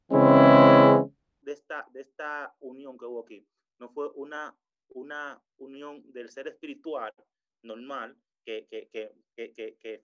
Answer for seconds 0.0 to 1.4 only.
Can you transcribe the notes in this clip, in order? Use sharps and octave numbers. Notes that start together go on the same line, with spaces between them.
C#3 E3 G#3 C4 C#4 E4